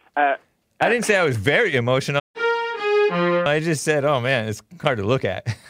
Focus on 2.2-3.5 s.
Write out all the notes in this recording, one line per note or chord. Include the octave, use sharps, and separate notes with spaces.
A#4
G#4
F3